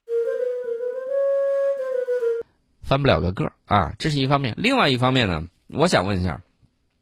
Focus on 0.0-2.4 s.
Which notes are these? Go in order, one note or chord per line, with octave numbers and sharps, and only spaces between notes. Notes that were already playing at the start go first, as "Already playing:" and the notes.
A#4
C5
B4
A#4
B4
C5
C#5
C5
B4
B4
A#4